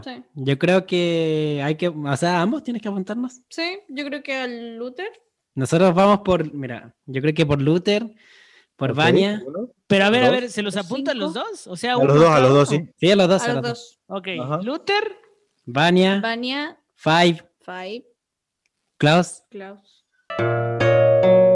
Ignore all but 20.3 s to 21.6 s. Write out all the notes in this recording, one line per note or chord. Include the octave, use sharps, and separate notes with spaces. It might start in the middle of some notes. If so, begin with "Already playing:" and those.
Already playing: D5 E5
A#2
A#2 C#5 D#5
F#3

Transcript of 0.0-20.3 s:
Sí. Yo creo que hay que, o sea, ambos tienes que apuntarnos. Sí, yo creo que al Luther. Nosotros vamos por, mira, yo creo que por Luther, por Vania. ¿uno? Pero a ver, a ver, ¿se los ¿Los apunta a los cinco? dos? O sea, A uno los dos, a los dos, sí. Sí, a los dos. A a los los dos. dos. Ok, Ajá. Luther, Vania, Vania, Five, Five, Klaus, Klaus